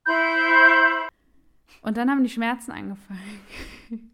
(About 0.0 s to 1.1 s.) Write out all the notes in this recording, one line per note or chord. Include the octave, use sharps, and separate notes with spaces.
E4 C5 B5 G6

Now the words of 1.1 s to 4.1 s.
Und dann haben die Schmerzen angefangen.